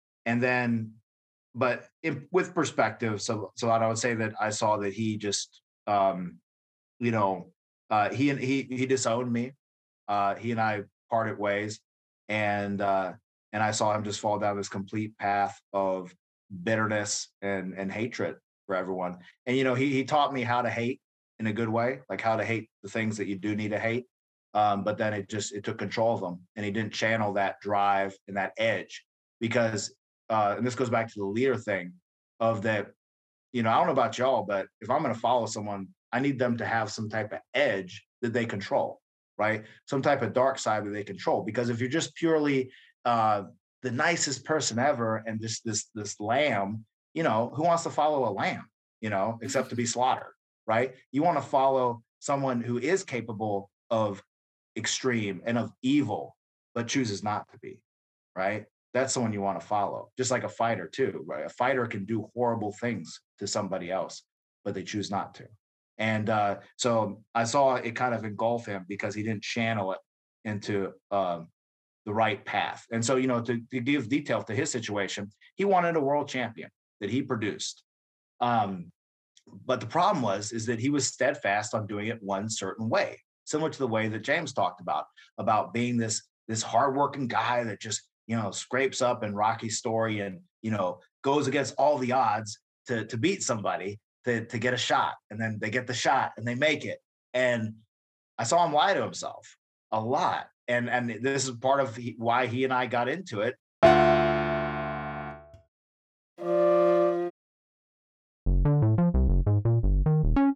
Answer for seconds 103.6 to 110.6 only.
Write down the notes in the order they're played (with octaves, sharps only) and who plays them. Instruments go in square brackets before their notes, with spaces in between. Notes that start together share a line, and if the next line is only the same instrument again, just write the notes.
[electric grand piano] D2 F4 F#5 [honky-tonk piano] E5
[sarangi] F3 [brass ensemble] D5
[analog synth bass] F#1
D3
A2
F3
C2
F#1
G#2
A#2
G1
D#3
D#1
C#4